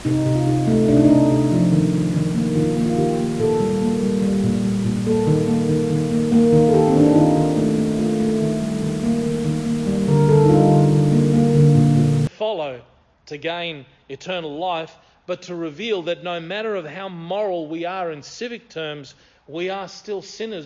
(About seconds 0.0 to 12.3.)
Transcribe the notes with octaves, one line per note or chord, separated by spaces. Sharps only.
C3 D#4
C3
F4
C3 D#4
A3
C3 D4
D#4
D4
C3
C3
F3
D#3
D#3
D#3
A#3
D#3 F4
A#3
F4
D#3 G4
A#3
A#2 A4
G3
A#3
G3
G3
A#2
G3
A#2
A#3 A4
D#3
A#3
D#3
D#3
A#3
A#3
D#3
A4
D#3 G4
C4
D#3 D4
D#4
D#3 F4
D#3
A3 D#4
A3
A3 F4
A3
D#3
G3
D#3
A#3
D#3
D#3
A#3
G3
D3 A#4
D3 A4
D#4
G3 F4
D3
D3
A#3
A#3
D3
A#2
A#2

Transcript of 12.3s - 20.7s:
follow to gain eternal life, but to reveal that no matter of how moral we are in civic terms, we are still sinners